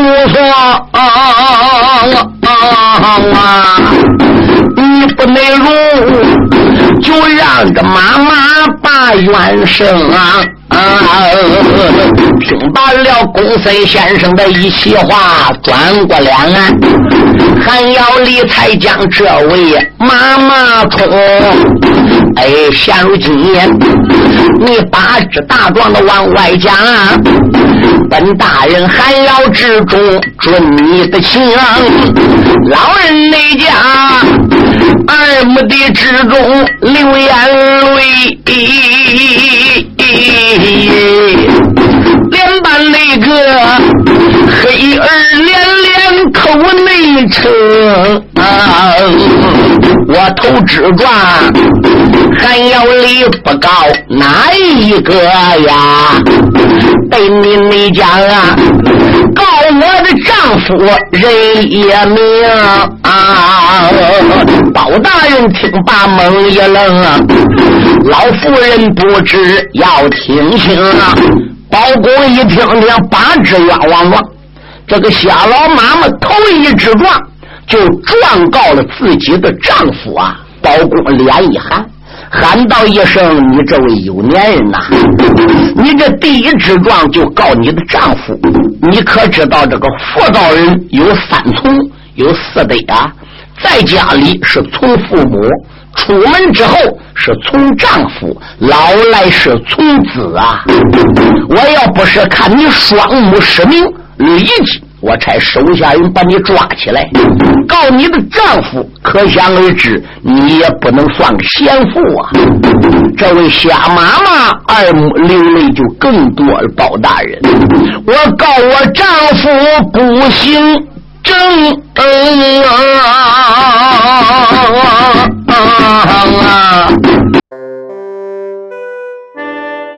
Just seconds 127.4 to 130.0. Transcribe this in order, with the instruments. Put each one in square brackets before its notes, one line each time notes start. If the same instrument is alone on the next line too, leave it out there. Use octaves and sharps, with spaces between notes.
[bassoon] C3
G3
B4
[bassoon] E2 [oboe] D4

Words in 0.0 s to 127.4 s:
说啊啊啊，你不能容，就让个妈妈把冤声啊。啊！听罢了公孙先生的一席话，转过脸来，还要理才将这位妈妈冲。哎，现如今你把这大壮的往外讲，本大人还要之中准你的情。老人那家二目的之中流眼泪。黑儿连连口内称，我头之状还要离不告哪一个呀？被你没讲啊，告我的丈夫人也明啊！包大人听罢猛一愣，老夫人不知要听清啊。包公一听连八只冤枉状，这个瞎老妈妈头一只状就状告了自己的丈夫啊！包公脸一寒。喊道一声：“你这位有年人呐，你这第一只状就告你的丈夫，你可知道这个妇道人有三从，有四德啊？在家里是从父母，出门之后是从丈夫，老来是从子啊！我要不是看你双目失明，立即。”我差手下人把你抓起来，告你的丈夫，可想而知，你也不能算个贤妇啊！这位瞎妈妈二目流泪就更多了。包大人，我告我丈夫不行啊！